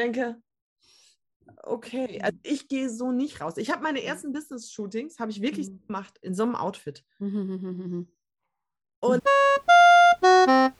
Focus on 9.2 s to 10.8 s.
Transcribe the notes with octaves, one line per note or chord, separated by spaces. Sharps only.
C#5
F5
F#4
C4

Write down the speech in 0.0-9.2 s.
denke, okay, also ich gehe so nicht raus. Ich habe meine ersten Business-Shootings, habe ich wirklich mhm. gemacht, in so einem Outfit. Und